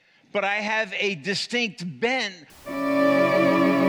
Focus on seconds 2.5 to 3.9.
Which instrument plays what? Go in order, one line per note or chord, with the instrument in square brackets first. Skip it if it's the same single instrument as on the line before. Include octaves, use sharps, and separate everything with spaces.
[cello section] C#3 F#3 C#4 E4 D5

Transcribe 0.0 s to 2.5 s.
but I have a distinct bent